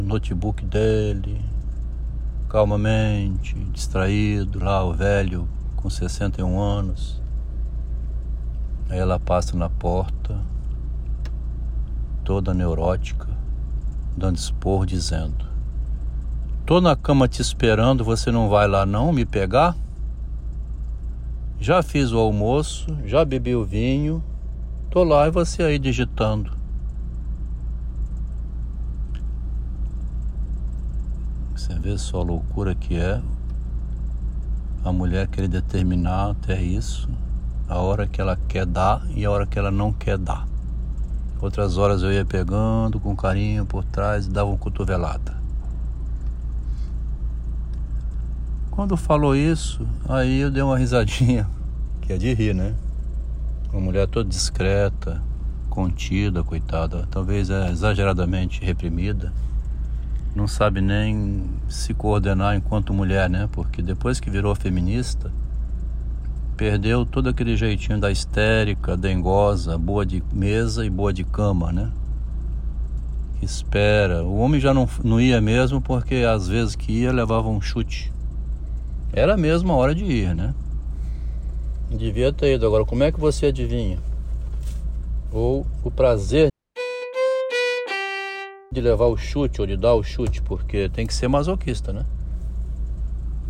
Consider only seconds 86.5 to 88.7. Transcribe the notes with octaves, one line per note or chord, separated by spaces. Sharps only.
B4
C5
B4
G4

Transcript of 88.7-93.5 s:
de levar o chute ou de dar o chute, porque tem que ser masoquista, né?